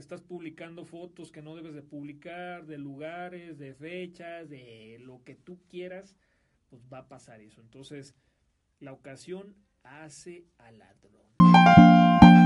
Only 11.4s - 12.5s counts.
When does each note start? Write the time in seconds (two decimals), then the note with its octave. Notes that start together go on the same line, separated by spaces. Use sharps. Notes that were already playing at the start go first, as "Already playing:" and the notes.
Already playing: F3 A#3 D4 C6
11.54 G5
11.66 F5
11.77 F3 A#3 D4
12.22 F3 A#3 D4 G5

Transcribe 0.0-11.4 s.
estás publicando fotos que no debes de publicar, de lugares, de fechas, de lo que tú quieras, pues va a pasar eso. Entonces la ocasión hace al ladrón.